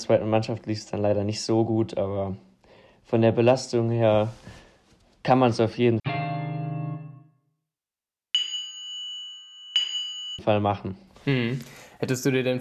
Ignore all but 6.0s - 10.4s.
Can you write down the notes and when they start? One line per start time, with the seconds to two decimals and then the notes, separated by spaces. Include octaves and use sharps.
6.06 C3 D#3 D4 G#4 F5
8.35 F#7
9.76 F#7